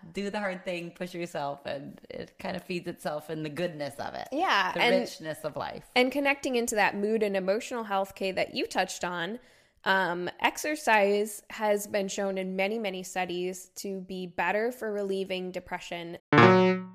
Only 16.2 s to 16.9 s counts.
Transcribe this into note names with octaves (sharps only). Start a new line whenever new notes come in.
D3
A#2
F#3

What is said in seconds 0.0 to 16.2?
do the hard thing, push yourself, and it kind of feeds itself in the goodness of it. Yeah, the and- richness of life. And connecting into that mood and emotional health, Kay, that you touched on, um, exercise has been shown in many, many studies to be better for relieving depression